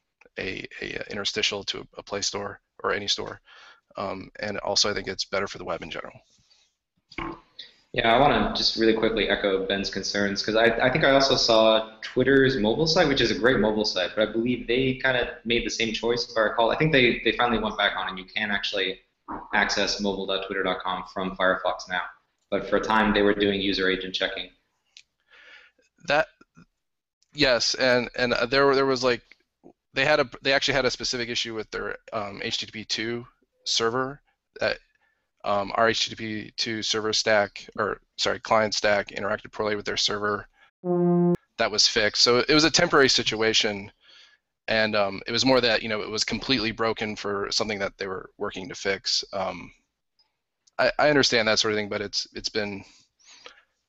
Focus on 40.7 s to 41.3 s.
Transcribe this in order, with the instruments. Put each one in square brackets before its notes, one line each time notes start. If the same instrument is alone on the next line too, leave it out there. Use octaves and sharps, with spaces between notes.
[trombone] F3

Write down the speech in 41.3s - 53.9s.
That was fixed. So it was a temporary situation, and um, it was more that you know it was completely broken for something that they were working to fix. Um, I, I understand that sort of thing, but it's it's been